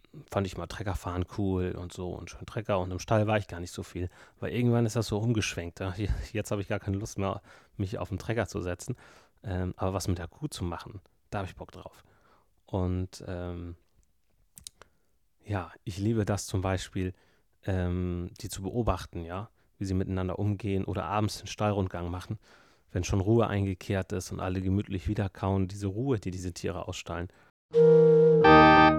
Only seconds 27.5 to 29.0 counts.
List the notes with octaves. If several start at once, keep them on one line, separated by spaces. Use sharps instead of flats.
E3 A#4
D#2 D#4 G4 G5 A5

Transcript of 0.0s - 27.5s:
fand ich mal Treckerfahren cool und so und schön Trecker und im Stall war ich gar nicht so viel. Weil irgendwann ist das so umgeschwenkt. Jetzt habe ich gar keine Lust mehr, mich auf den Trecker zu setzen. Ähm, aber was mit der Kuh zu machen, da habe ich Bock drauf. Und ähm, ja, ich liebe das zum Beispiel, ähm, die zu beobachten, ja, wie sie miteinander umgehen oder abends den Stallrundgang machen, wenn schon Ruhe eingekehrt ist und alle gemütlich wiederkauen. Diese Ruhe, die diese Tiere ausstrahlen,